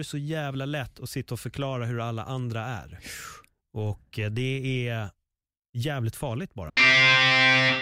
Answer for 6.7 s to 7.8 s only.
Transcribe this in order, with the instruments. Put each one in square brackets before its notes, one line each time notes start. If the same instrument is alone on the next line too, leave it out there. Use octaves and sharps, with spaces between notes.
[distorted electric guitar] C4 G4